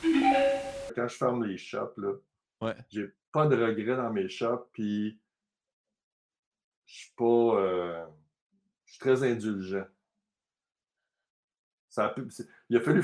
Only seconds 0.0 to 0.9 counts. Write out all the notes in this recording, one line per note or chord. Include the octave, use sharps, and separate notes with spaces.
E4
C#4
G5
C#5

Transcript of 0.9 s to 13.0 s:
quand je ferme les shops, là, ouais. j'ai pas de regrets dans mes shops. Puis je suis pas. Euh, je suis très indulgent. Ça a il a fallu